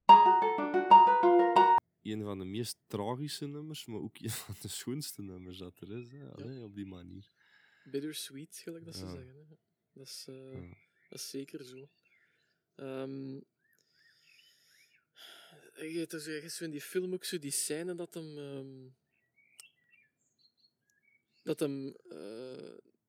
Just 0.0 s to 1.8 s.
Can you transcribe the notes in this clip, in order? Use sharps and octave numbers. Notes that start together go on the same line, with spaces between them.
G#4 A#5
F#4
A4
D4
F#4
G#4 A#5
B4
F4
A#4
F#4 A#5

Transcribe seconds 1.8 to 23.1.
een van de meest tragische nummers, maar ook een van de schoonste nummers dat er is. Hè. Allee, op die manier. bittersweet, gelijk dat ze Ja. zeggen. Hè. Dat, is, eh, Ja. dat is zeker zo. Ehm je hebt er zo ergens in die film ook zo die scène dat hem... ehm, dat hem... eh,